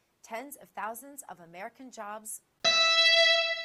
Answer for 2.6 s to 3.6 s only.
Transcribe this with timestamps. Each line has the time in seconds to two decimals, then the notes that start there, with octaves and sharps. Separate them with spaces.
2.65 E5